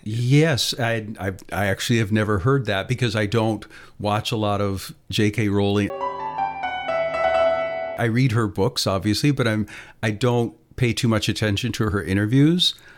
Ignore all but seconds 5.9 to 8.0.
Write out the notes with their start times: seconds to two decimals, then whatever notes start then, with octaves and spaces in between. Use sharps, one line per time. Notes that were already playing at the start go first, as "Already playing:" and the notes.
Already playing: G4 C#5
6.01 B5
6.19 A5
6.38 G5
6.63 F#5
6.88 E5
7.14 E5
7.24 F#5
7.34 E5